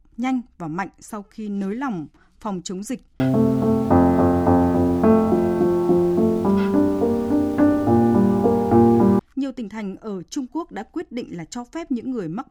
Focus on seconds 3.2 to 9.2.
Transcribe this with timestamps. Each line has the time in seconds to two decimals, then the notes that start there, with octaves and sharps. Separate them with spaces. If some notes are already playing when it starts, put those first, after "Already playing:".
Already playing: C3
3.34 A3
3.62 A3
3.91 F2
4.18 F2
4.47 F2
4.74 F2
5.03 A3
5.32 F3
5.60 F3
5.89 F3
6.17 A3
6.45 G3
6.74 D4
7.01 A#3
7.30 D4
7.58 D4
7.87 A#2
8.15 G3
8.44 A#3
8.71 A#2
9.00 G3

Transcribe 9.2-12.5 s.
nhiều tỉnh thành ở Trung Quốc đã quyết định là cho phép những người mắc